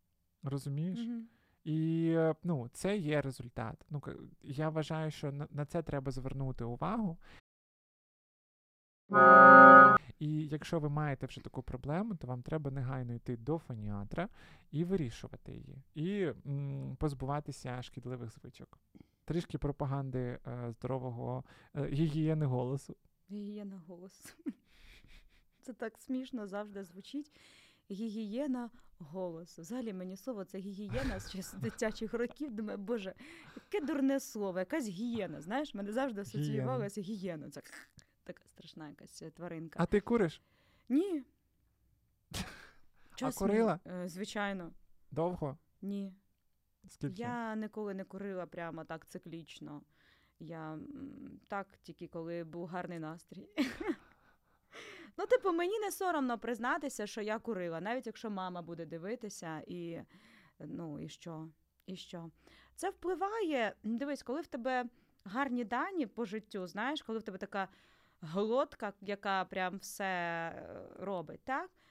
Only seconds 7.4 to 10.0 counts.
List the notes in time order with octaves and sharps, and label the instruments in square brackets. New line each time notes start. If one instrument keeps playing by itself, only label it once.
[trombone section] C3 F#3 [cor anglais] G#3